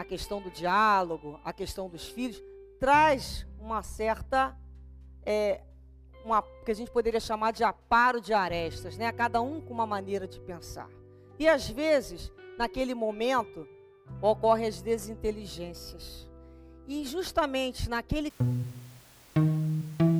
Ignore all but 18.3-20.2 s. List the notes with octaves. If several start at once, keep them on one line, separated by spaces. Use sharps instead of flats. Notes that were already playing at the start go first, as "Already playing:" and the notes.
B2
D#3
E3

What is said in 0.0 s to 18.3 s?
questão do diálogo, a questão dos filhos, traz uma certa. É, uma, que a gente poderia chamar de aparo de arestas, né? cada um com uma maneira de pensar. E às vezes, naquele momento, ocorrem as desinteligências. E justamente naquele